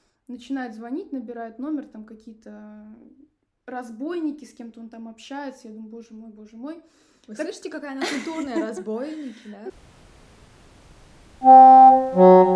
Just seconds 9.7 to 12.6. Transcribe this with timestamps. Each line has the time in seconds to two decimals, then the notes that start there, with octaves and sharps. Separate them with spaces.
11.44 C4
12.15 F#3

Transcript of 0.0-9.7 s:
Начинает звонить, набирает номер, там какие-то разбойники, с кем-то он там общается. Я думаю, боже мой, боже мой. Вы Так- слышите, какая она культурная, разбойники, да?